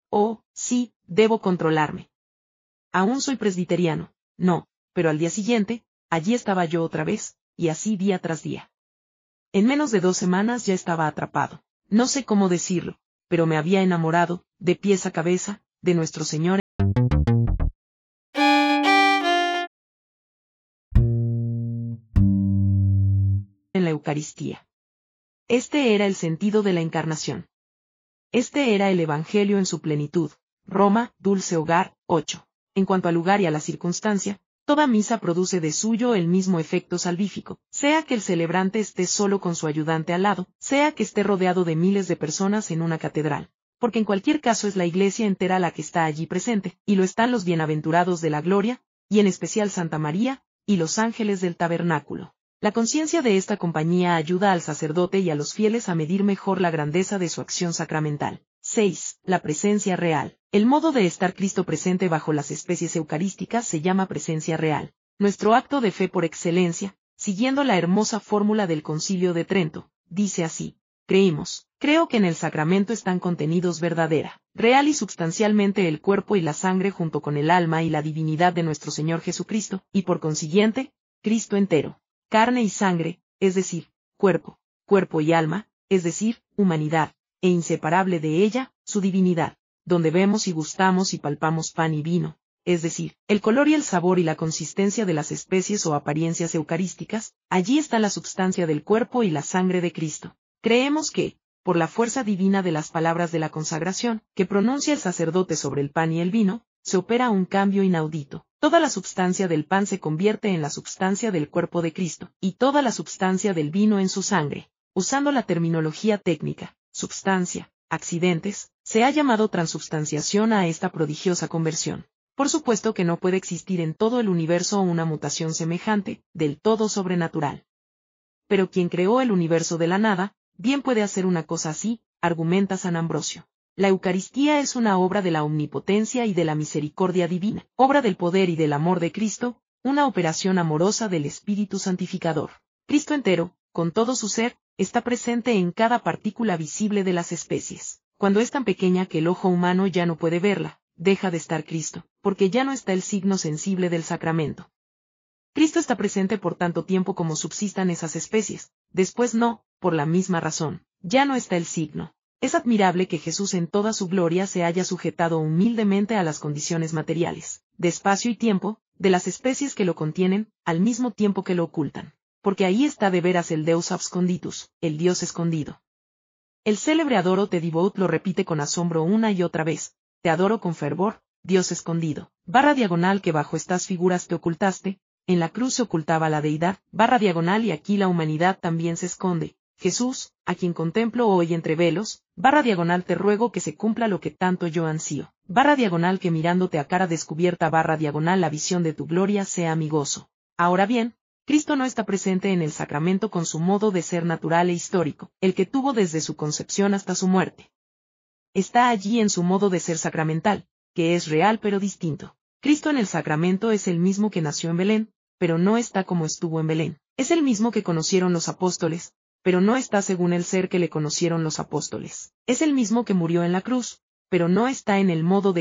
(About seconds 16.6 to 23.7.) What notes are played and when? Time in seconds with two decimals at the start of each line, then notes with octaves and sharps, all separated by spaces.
16.80 G2
16.96 B2
17.11 D2
17.27 A#2
17.47 F1
17.60 D#1
18.35 D4 G#5
18.84 G4
19.23 F4
20.95 A#2
22.16 G2